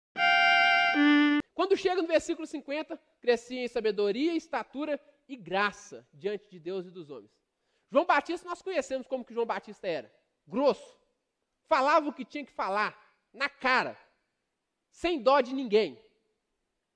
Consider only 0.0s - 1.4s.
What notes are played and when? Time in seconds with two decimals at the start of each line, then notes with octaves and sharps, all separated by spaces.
0.18 F5 G5
0.97 D4